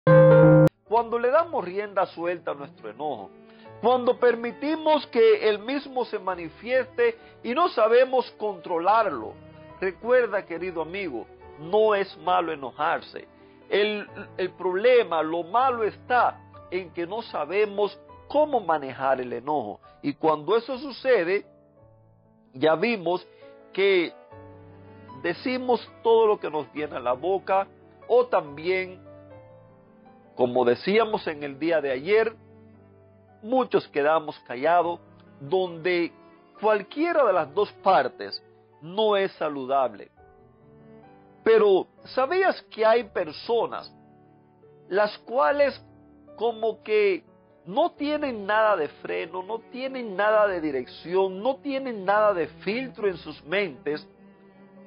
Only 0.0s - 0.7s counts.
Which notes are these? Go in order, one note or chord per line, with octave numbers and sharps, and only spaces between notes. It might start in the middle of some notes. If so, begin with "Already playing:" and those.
D#3 C5
A#4
D#3